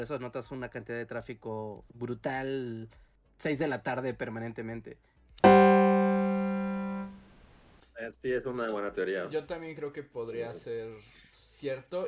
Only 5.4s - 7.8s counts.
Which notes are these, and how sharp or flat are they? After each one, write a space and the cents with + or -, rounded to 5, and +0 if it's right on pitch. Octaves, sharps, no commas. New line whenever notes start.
G3 +0 C5 +0 F#5 +10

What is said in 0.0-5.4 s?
eso notas una cantidad de tráfico brutal 6 de la tarde permanentemente.